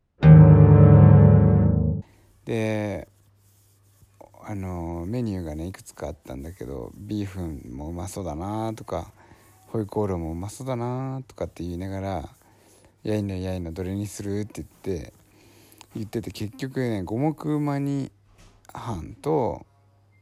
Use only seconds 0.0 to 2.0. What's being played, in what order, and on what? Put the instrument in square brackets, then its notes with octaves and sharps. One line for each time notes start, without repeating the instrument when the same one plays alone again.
[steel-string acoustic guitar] D#2 [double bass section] G#2 D3 F#3